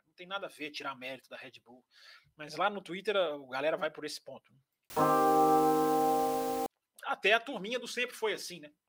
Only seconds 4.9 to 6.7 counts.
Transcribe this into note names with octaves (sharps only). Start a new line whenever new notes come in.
D#3 C4 G4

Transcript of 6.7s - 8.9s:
Até a turminha do sempre foi assim, né?